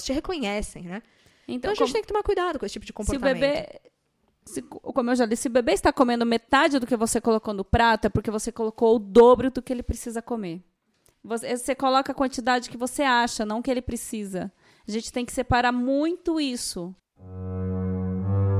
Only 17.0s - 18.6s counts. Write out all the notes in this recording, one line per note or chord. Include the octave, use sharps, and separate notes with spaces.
F#2
G2